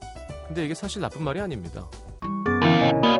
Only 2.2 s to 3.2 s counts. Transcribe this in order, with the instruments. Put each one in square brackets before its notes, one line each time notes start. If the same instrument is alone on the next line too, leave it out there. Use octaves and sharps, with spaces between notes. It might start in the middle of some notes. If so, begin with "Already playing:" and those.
[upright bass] E3 G3 [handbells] C#6
[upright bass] F#2 [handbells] B3 D6 A6 [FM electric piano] G#4
[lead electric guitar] D#2 F5 [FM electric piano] D3 E3 [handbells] C#4 E4 A#4
[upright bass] B1 [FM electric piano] A2 C3 D#3 [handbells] C#5 D#5 G#5
[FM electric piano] A#3 [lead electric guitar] B3 C#4 [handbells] F#4 D5 F5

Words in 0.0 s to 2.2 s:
근데 이게 사실 나쁜 말이 아닙니다.